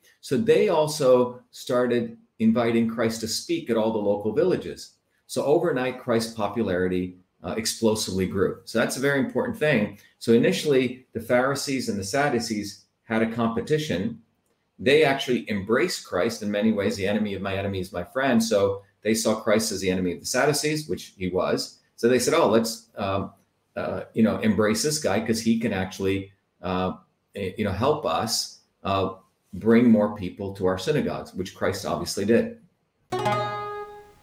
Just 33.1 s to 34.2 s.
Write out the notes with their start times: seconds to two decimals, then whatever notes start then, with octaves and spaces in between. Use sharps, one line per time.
33.12 F#4
33.19 G#4
33.25 G#3
33.32 G#4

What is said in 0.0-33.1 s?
so they also started inviting Christ to speak at all the local villages. So overnight, Christ's popularity uh, explosively grew. So that's a very important thing. So initially, the Pharisees and the Sadducees had a competition. They actually embraced Christ in many ways. The enemy of my enemy is my friend. So they saw Christ as the enemy of the Sadducees, which he was. So they said, "Oh, let's um, uh, you know embrace this guy because he can actually uh, you know help us." Uh, bring more people to our synagogues, which Christ obviously did.